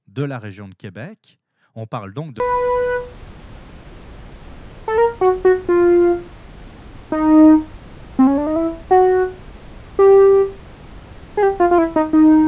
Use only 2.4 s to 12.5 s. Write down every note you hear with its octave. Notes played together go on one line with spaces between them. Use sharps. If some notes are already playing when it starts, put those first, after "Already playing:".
Already playing: B4
A4
A#4
F#4
F#4
F4
D#4
C4
C#4
D4
D#4
E4
F#4
G4
G#4
G4
F4
F4
E4
D#4
D#4